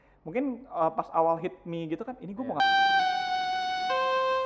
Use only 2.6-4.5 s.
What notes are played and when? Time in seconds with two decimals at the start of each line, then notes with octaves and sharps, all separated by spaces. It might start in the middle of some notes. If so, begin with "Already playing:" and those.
Already playing: G5
2.99 F#5
3.89 C5